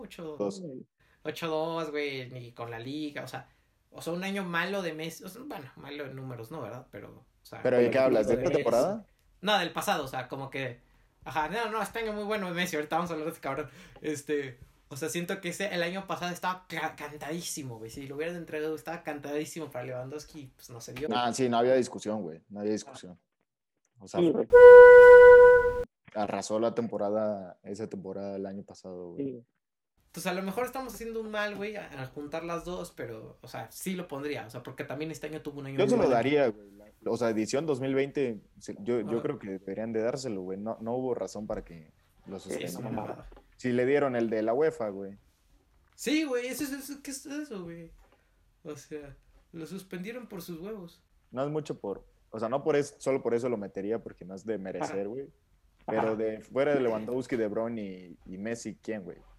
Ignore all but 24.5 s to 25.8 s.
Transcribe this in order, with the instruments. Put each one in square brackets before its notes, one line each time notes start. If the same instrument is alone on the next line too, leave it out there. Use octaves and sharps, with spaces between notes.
[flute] B4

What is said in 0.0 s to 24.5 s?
8-2. 8-2, güey, ni con la liga, o sea, o sea, un año malo de Messi, o sea, bueno, malo en números, no, ¿verdad? Pero, sea. ¿Pero de qué hablas? ¿De esta temporada? No, del pasado, o sea, como que, ajá, no, no, este año muy bueno Messi, ahorita vamos a hablar de este cabrón, este, o sea, siento que ese, el año pasado estaba cantadísimo, güey. Si lo hubieran entregado, estaba cantadísimo para Lewandowski, pues no se dio. Ah, sí, no había discusión, güey. No había discusión. O sea,